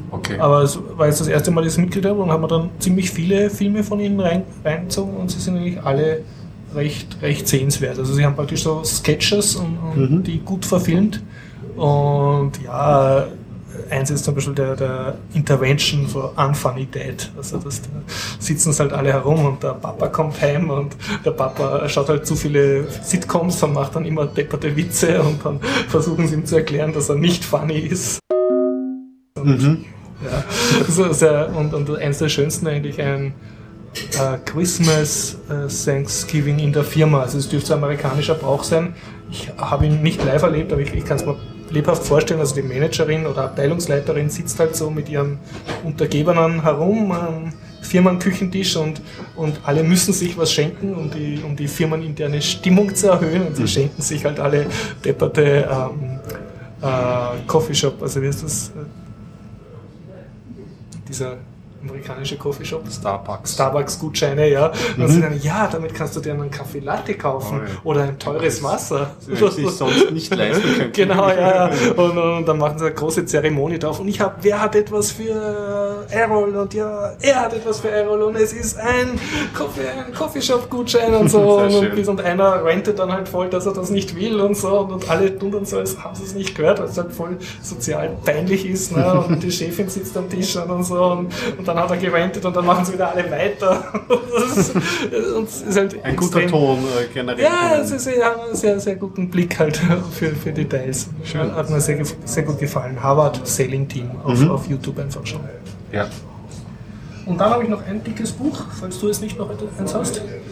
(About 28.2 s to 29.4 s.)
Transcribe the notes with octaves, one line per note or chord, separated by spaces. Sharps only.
F#4 D#5
C4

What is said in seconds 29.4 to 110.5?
Und, mhm. ja, also sehr, und, und eins der schönsten eigentlich ein äh, Christmas äh, Thanksgiving in der Firma. Also es dürfte ein amerikanischer Brauch sein. Ich habe ihn nicht live erlebt, aber ich, ich kann es mir lebhaft vorstellen. Also die Managerin oder Abteilungsleiterin sitzt halt so mit ihren Untergebenen herum, ähm, Firmenküchentisch und, und alle müssen sich was schenken, um die, um die firmeninterne Stimmung zu erhöhen und sie mhm. schenken sich halt alle depperte ähm, äh, Coffeeshop, also wie heißt das? Dieser amerikanische Coffeeshop. Starbucks. Starbucks-Gutscheine, ja. Mhm. Und sie dann, ja, damit kannst du dir einen Kaffee Latte kaufen oh, oder ein teures Wasser. Das sich sonst nicht leisten können. genau, ja. Und, und, dann machen sie eine große Zeremonie drauf. Und ich habe, wer hat etwas für Errol? Und ja, er hat etwas für Errol. Und es ist ein, Coffee, ein Coffeeshop-Gutschein und so. und, und, einer rentet dann halt voll, dass er das nicht will und so. Und, und alle tun dann so, als haben sie es nicht gehört, weil es halt voll sozial peinlich ist. Ne? Und die Chefin sitzt am Tisch und so. Und, und dann hat er gewendet und dann machen sie wieder alle weiter. ist, halt Ein extrem, guter Ton äh, generell. Ja, es ist ja einen sehr, sehr guten Blick halt für, für Details. Schön. Hat mir sehr, sehr gut gefallen. Harvard Sailing Team auf, mhm. auf YouTube einfach schon. Ja. Und dann habe ich noch ein dickes Buch, falls du es nicht noch eins hast.